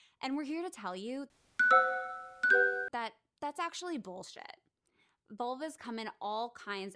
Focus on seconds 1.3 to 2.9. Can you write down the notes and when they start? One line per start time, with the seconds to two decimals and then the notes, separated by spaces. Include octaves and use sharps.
1.59 F#6
1.71 C5 F#5 E6
2.43 F#6
2.50 G4 B4 F#5 G6